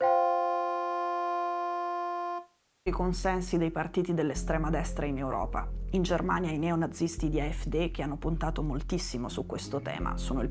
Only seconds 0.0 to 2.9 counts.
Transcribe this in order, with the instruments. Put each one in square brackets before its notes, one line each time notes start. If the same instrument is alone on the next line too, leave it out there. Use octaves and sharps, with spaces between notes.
[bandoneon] F4 [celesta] C5 F5 G5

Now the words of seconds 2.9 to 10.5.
i consensi dei partiti dell'estrema destra in Europa. In Germania i neonazisti di AfD, che hanno puntato moltissimo su questo tema, sono il